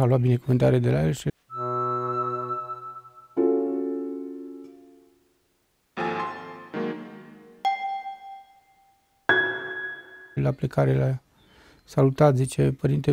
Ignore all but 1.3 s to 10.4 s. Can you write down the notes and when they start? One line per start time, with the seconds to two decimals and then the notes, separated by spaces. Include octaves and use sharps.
1.51 B2 E6
3.36 C#4 F4 F#4 A4
5.97 G#1 D#2 F3 A4 G#5 A6
6.20 C6
6.74 D#3 F#3 G#3 A#3
7.65 G5
9.29 G#6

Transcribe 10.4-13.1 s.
la plecare la salutat, zice, părinte,